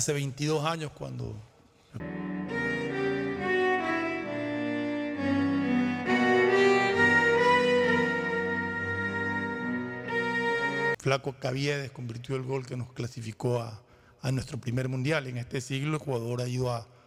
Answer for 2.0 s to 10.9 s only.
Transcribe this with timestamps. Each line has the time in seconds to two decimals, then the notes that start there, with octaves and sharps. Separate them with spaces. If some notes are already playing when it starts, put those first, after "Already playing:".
Already playing: E2 D3 F#3
2.49 E2 C#3 G3 B3 A#4
2.94 G4
3.38 G2 D3 G3 B3 F#4
3.82 E4
4.27 A#2 A#3 D4
5.16 G2 E3 B3 C#4
5.60 B3
6.06 B2 G3 A#3 F#4
6.50 G4
6.94 G2 E3 G3 B3 A#4
7.39 B4
7.83 F#2 E3 B3 A#4
8.28 A#4
8.73 G2 E3 G3 B3
9.62 B2 F#3 B3
10.06 A#4
10.51 C#3 G3 B3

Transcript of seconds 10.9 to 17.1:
flaco Caviedes convirtió el gol que nos clasificó a, a nuestro primer mundial. En este siglo Ecuador ha ido a,